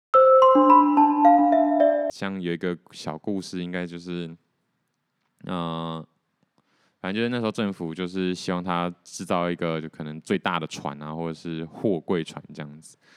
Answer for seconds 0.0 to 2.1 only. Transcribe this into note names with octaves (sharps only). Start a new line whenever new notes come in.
C5 E6
C6
D4
B5
D4 A5
F5
D4
E5
D5 E5